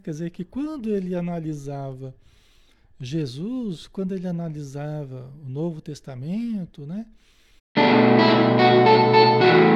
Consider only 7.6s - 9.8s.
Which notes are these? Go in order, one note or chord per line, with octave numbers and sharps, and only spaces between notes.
B2 A3 D4
E4
F#4
A4
A4
E2 E3 A3 F#4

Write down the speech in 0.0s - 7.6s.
Quer dizer que quando ele analisava Jesus, quando ele analisava o Novo Testamento, né?